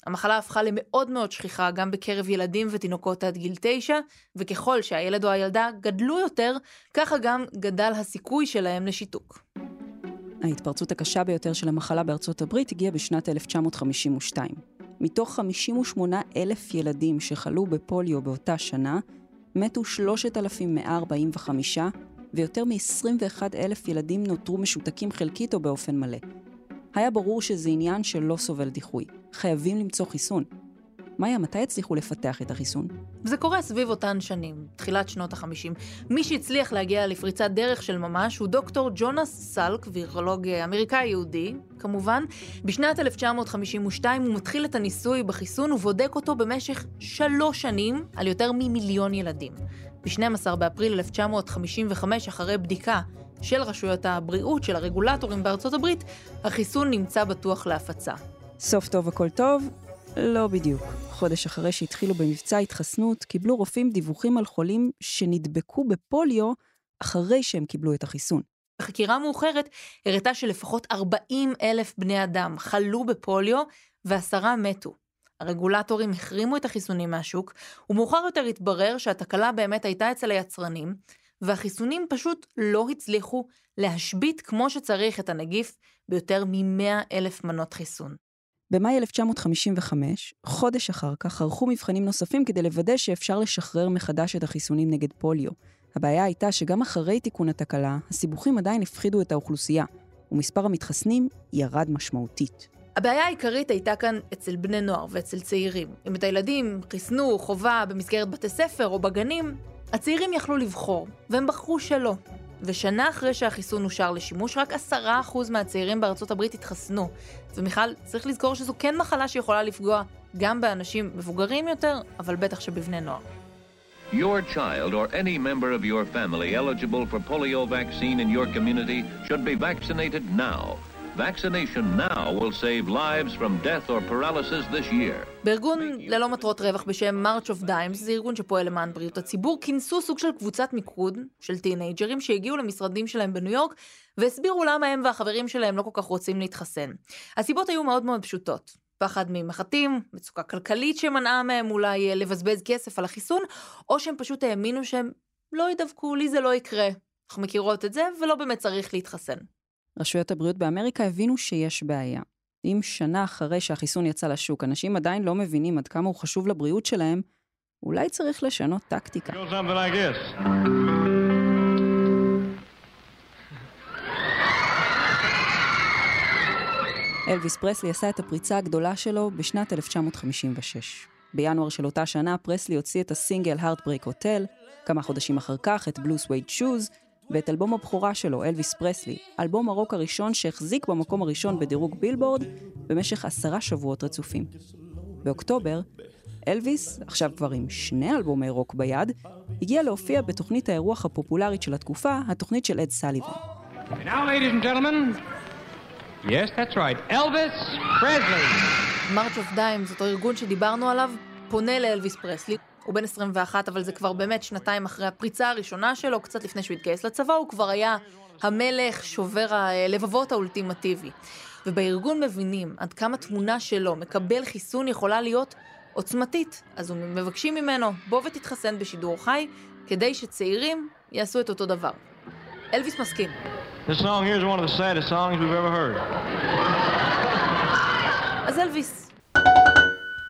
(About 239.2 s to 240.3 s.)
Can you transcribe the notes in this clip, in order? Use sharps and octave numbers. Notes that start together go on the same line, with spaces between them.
F#6
F#5
F#5
F#6
F#6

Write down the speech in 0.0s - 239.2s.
המחלה הפכה למאוד מאוד שכיחה גם בקרב ילדים ותינוקות עד גיל 9, וככל שהילד או הילדה גדלו יותר, ככה גם גדל הסיכוי שלהם לשיתוק. ההתפרצות הקשה ביותר של המחלה בארצות הברית הגיעה בשנת 1952. מתוך 58 אלף ילדים שחלו בפוליו באותה שנה, מתו 3,145, ויותר מ-21 אלף ילדים נותרו משותקים חלקית או באופן מלא. היה ברור שזה עניין שלא סובל דיחוי. חייבים למצוא חיסון. מאיה, מתי הצליחו לפתח את החיסון? זה קורה סביב אותן שנים, תחילת שנות ה-50. מי שהצליח להגיע לפריצת דרך של ממש הוא דוקטור ג'ונס סלק, וירולוג אמריקאי יהודי, כמובן. בשנת 1952 הוא מתחיל את הניסוי בחיסון ובודק אותו במשך שלוש שנים על יותר ממיליון ילדים. ב-12 באפריל 1955, אחרי בדיקה של רשויות הבריאות של הרגולטורים בארצות הברית, החיסון נמצא בטוח להפצה. סוף טוב הכל טוב, לא בדיוק. חודש אחרי שהתחילו במבצע התחסנות, קיבלו רופאים דיווחים על חולים שנדבקו בפוליו אחרי שהם קיבלו את החיסון. חקירה מאוחרת הראתה שלפחות 40 אלף בני אדם חלו בפוליו ועשרה מתו. הרגולטורים החרימו את החיסונים מהשוק, ומאוחר יותר התברר שהתקלה באמת הייתה אצל היצרנים, והחיסונים פשוט לא הצליחו להשבית כמו שצריך את הנגיף ביותר מ-100 אלף מנות חיסון. במאי 1955, חודש אחר כך, ערכו מבחנים נוספים כדי לוודא שאפשר לשחרר מחדש את החיסונים נגד פוליו. הבעיה הייתה שגם אחרי תיקון התקלה, הסיבוכים עדיין הפחידו את האוכלוסייה, ומספר המתחסנים ירד משמעותית. הבעיה העיקרית הייתה כאן אצל בני נוער ואצל צעירים. אם את הילדים חיסנו חובה במסגרת בתי ספר או בגנים, הצעירים יכלו לבחור, והם בחרו שלא. ושנה אחרי שהחיסון אושר לשימוש, רק עשרה אחוז מהצעירים בארצות הברית התחסנו. ומיכל, צריך לזכור שזו כן מחלה שיכולה לפגוע גם באנשים מבוגרים יותר, אבל בטח שבבני נוער. Your child or any member of your family eligible for polio vaccine in your community should be vaccinated now. Vaccination now will save lives from death or paralysis this year. בארגון ללא מטרות רווח בשם March of Dimes, זה ארגון שפועל למען בריאות הציבור, כינסו סוג של קבוצת מיקוד של טינג'רים שהגיעו למשרדים שלהם בניו יורק והסבירו למה הם והחברים שלהם לא כל כך רוצים להתחסן. הסיבות היו מאוד מאוד פשוטות. פחד ממחטים, מצוקה כלכלית שמנעה מהם אולי לבזבז כסף על החיסון, או שהם פשוט האמינו שהם לא ידבקו, לי זה לא יקרה. אנחנו מכירות את זה ולא באמת צריך להתחסן. רשויות הבריאות באמריקה הבינו שיש בעיה. אם שנה אחרי שהחיסון יצא לשוק, אנשים עדיין לא מבינים עד כמה הוא חשוב לבריאות שלהם, אולי צריך לשנות טקטיקה. אלוויס פרסלי עשה את הפריצה הגדולה שלו בשנת 1956. בינואר של אותה שנה פרסלי הוציא את הסינגל Heartbreak Hotel, כמה חודשים אחר כך את Blue Suede Shoes, ואת אלבום הבכורה שלו, אלוויס פרסלי, אלבום הרוק הראשון שהחזיק במקום הראשון בדירוג בילבורד במשך עשרה שבועות רצופים. באוקטובר, אלוויס, עכשיו כבר עם שני אלבומי רוק ביד, הגיע להופיע בתוכנית האירוח הפופולרית של התקופה, התוכנית של אד סליבן. Yes, that's right. Elvis Presley. March of Dimes, אותו ארגון שדיברנו עליו, פונה לאלוויס פרסלי. הוא בן 21, אבל זה כבר באמת שנתיים אחרי הפריצה הראשונה שלו, קצת לפני שהוא התגייס לצבא, הוא כבר היה המלך שובר הלבבות האולטימטיבי. ובארגון מבינים עד כמה תמונה שלו מקבל חיסון יכולה להיות עוצמתית. אז הם מבקשים ממנו, בוא ותתחסן בשידור חי, כדי שצעירים יעשו את אותו דבר. אלוויס מסכים. This song here is one of the saddest songs we've ever heard. אז אלוויס